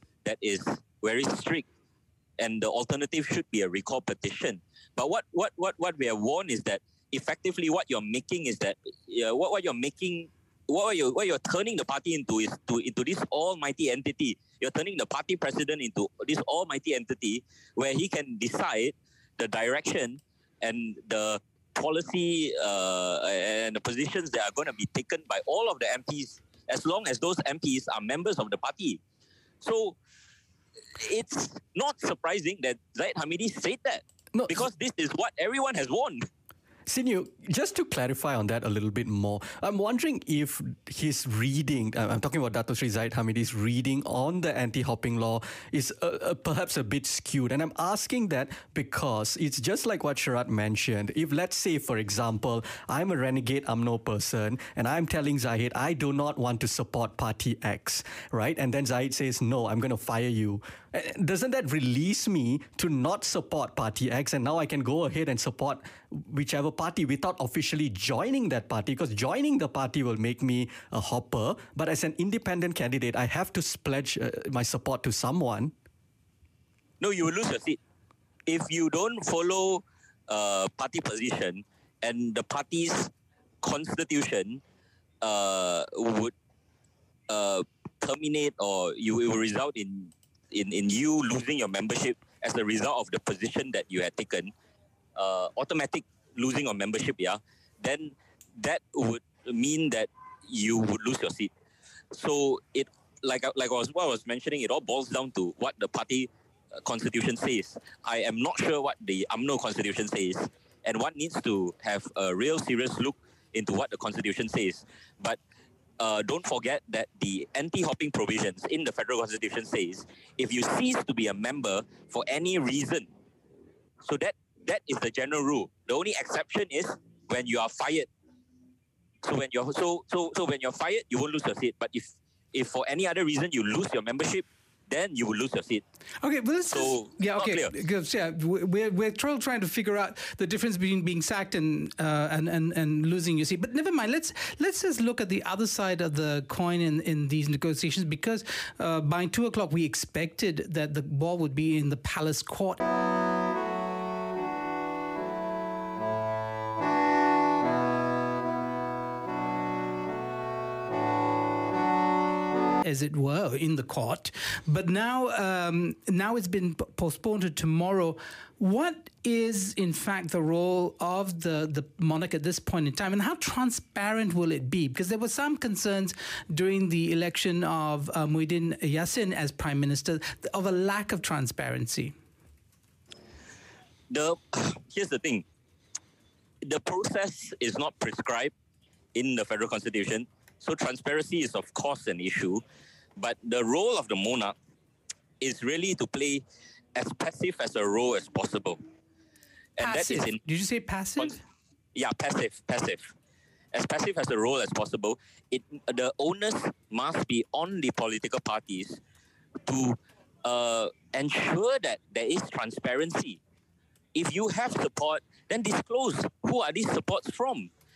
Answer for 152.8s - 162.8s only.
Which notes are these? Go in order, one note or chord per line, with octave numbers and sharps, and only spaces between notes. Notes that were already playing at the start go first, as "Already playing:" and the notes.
Already playing: F#3 B3 E4
F#3 A3 F#4
E3 D4 F#4
F#3 A3 E4
A2 A3 E4
E3 D4 F#4
B2 B3 E4
B2 B3 E4
B2 F#3 D4 F#4
B2 A3 F#4
A2 E3 D4 F#4
F#3 D4 F#4
D3 F#3 B3 D4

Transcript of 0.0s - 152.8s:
that is very strict, and the alternative should be a recall petition. But what what what what we have warned is that effectively what you're making is that what, what you're making what you're, what you're turning the party into is to into this almighty entity. You're turning the party president into this almighty entity where he can decide the direction and the policy uh, and the positions that are going to be taken by all of the MPs as long as those MPs are members of the party. So it's not surprising that Zahid Hamidi said that. No, because this is what everyone has warned. Sin Yew, just to clarify on that a little bit more, I'm wondering if his reading, I'm talking about Dato Sri Zahid Hamidi's reading on the anti-hopping law is uh, perhaps a bit skewed. And I'm asking that because it's just like what Sharaad mentioned. If let's say, for example, I'm a renegade UMNO person and I'm telling Zahid, I do not want to support party X, right? And then Zahid says, no, I'm going to fire you. Doesn't that release me to not support Party X and now I can go ahead and support whichever party without officially joining that party? Because joining the party will make me a hopper, but as an independent candidate, I have to pledge uh, my support to someone. No, you will lose your seat. If you don't follow uh, party position and the party's constitution uh, would uh, terminate or you will result in, in in you losing your membership as a result of the position that you had taken, uh, automatic losing of membership, yeah, then that would mean that you would lose your seat. So it like like I was what I was mentioning, it all boils down to what the party uh, constitution says. I am not sure what the UMNO constitution says, and one needs to have a real serious look into what the constitution says. But uh, don't forget that the anti-hopping provisions in the federal constitution says if you cease to be a member for any reason, so that that is the general rule. The only exception is when you are fired. So when you're so so so when you're fired, you won't lose your seat. But if if for any other reason you lose your membership, then you will lose your seat. Okay, well, let's So, just, yeah, okay, yeah, we're we're trying trying to figure out the difference between being sacked and uh, and and and losing your seat. But never mind. Let's let's just look at the other side of the coin in in these negotiations because uh, by two o'clock we expected that the ball would be in the palace court,